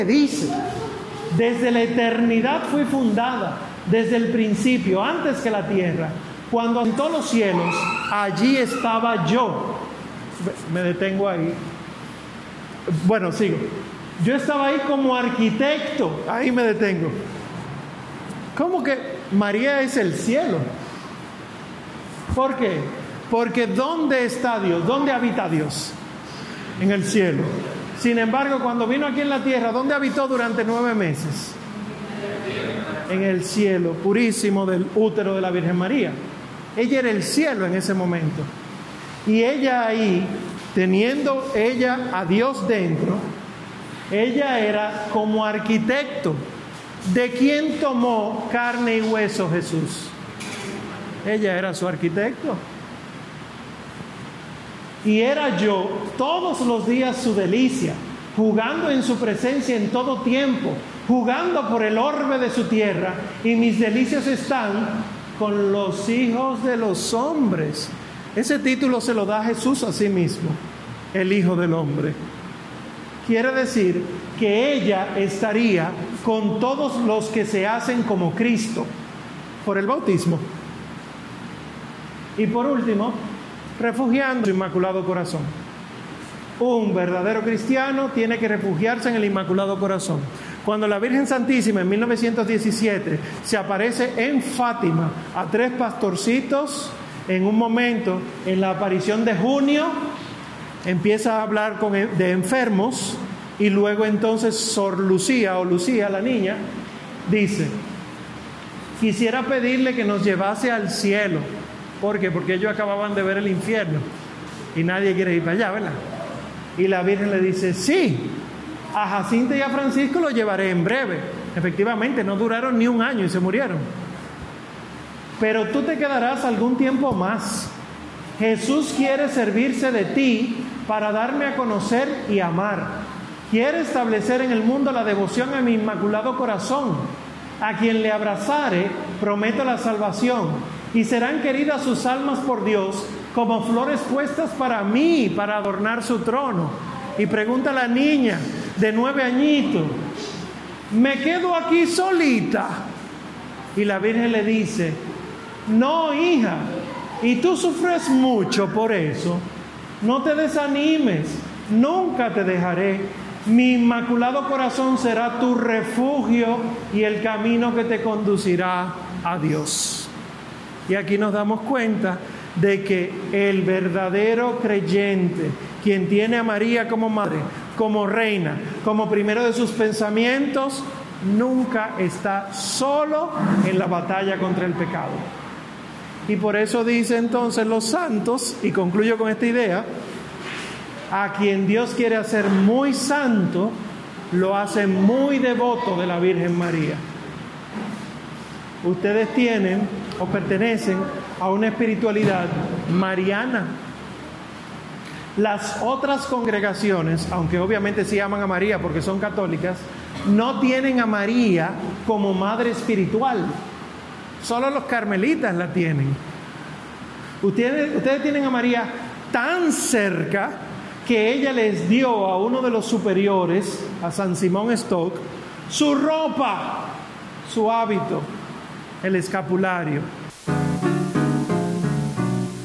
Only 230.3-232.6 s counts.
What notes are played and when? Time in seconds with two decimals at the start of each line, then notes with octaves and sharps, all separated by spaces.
230.47 F2 D3 F3 G#3 B3
230.82 D3 F#3 D4 F4
231.15 D2 D3 G#3 B3 D#4
231.49 A#2 F3 G#3
231.83 D2 D3 G#3
232.17 B2 F#3 D4 F4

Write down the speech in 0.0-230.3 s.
dice. Desde la eternidad fui fundada, desde el principio, antes que la tierra. Cuando todos los cielos, allí estaba yo. Me detengo ahí. Bueno, sigo. Yo estaba ahí como arquitecto. Ahí me detengo. ¿Cómo que María es el cielo? ¿Por qué? Porque ¿dónde está Dios? ¿Dónde habita Dios? En el cielo. Sin embargo, cuando vino aquí en la tierra, ¿dónde habitó durante nueve meses? En el cielo, purísimo del útero de la Virgen María. Ella era el cielo en ese momento. Y ella ahí, teniendo ella a Dios dentro, ella era como arquitecto ¿De quién tomó carne y hueso Jesús? Ella era su arquitecto. Y era yo todos los días su delicia, jugando en su presencia en todo tiempo, jugando por el orbe de su tierra, y mis delicias están con los hijos de los hombres. Ese título se lo da Jesús a sí mismo, el Hijo del Hombre. Quiere decir que ella estaría con todos los que se hacen como Cristo por el bautismo. Y por último, refugiando el Inmaculado Corazón. Un verdadero cristiano tiene que refugiarse en el Inmaculado Corazón. Cuando la Virgen Santísima en 1917 se aparece en Fátima a tres pastorcitos, en un momento, en la aparición de junio, empieza a hablar con, e, de enfermos y luego entonces Sor Lucía o Lucía, la niña, dice, quisiera pedirle que nos llevase al cielo. ¿Por qué? Porque ellos acababan de ver el infierno y nadie quiere ir para allá, ¿verdad? Y la Virgen le dice, sí, a Jacinta y a Francisco lo llevaré en breve. Efectivamente, no duraron ni un año y se murieron. Pero tú te quedarás algún tiempo más. Jesús quiere servirse de ti para darme a conocer y amar. Quiere establecer en el mundo la devoción a mi inmaculado corazón. A quien le abrazare, prometo la salvación. Y serán queridas sus almas por Dios como flores puestas para mí, para adornar su trono. Y pregunta la niña, de nueve añitos, me quedo aquí solita. Y la Virgen le dice, no, hija, y tú sufres mucho por eso, no te desanimes, nunca te dejaré. Mi inmaculado corazón será tu refugio y el camino que te conducirá a Dios. Y aquí nos damos cuenta de que el verdadero creyente, quien tiene a María como madre, como reina, como primero de sus pensamientos, nunca está solo en la batalla contra el pecado. Y por eso dice entonces los santos, y concluyo con esta idea, a quien Dios quiere hacer muy santo, lo hace muy devoto de la Virgen María. Ustedes tienen o pertenecen a una espiritualidad mariana. Las otras congregaciones, aunque obviamente se llaman a María porque son católicas, no tienen a María como madre espiritual. Solo los carmelitas la tienen. Ustedes, ustedes tienen a María tan cerca que ella les dio a uno de los superiores, a San Simón Stock, su ropa, su hábito, el escapulario,